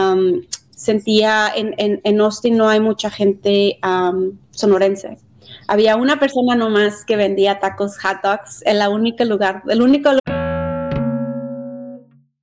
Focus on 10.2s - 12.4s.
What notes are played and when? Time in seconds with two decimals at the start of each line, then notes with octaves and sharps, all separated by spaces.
10.27 E2 B3 C#5
10.91 C#3 A#3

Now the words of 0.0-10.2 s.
sentía en, en, en, Austin no hay mucha gente sonorense. Había una persona nomás que vendía tacos hot dogs, en la lugar, el único, la